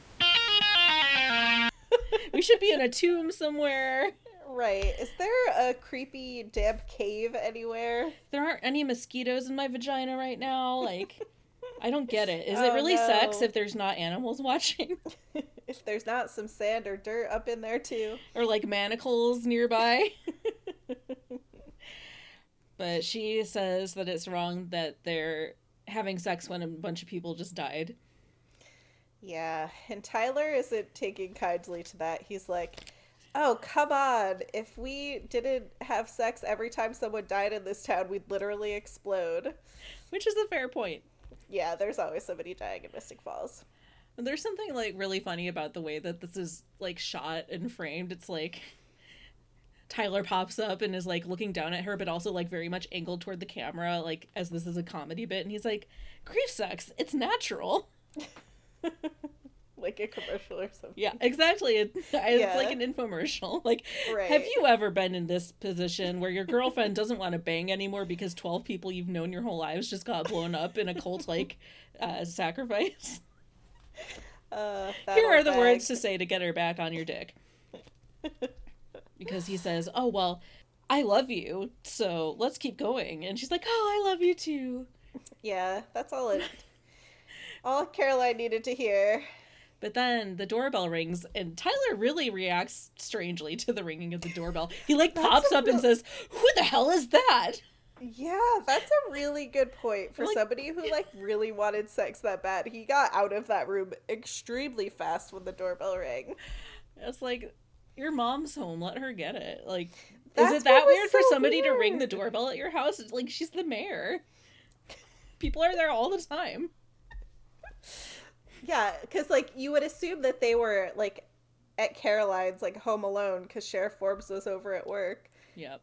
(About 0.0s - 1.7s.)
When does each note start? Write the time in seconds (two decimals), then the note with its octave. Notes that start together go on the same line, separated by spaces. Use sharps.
0.21 F4
0.35 A#4
0.48 G#4
0.61 G#4
0.75 F4
0.88 D#4
1.02 C#4
1.15 C4
1.30 A#3